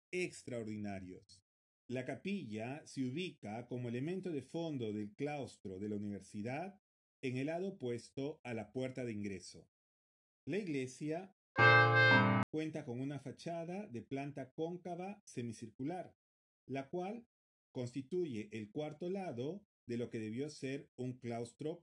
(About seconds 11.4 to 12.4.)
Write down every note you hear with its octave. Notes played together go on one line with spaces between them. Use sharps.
A#2 D3 C5
C5
G2 C3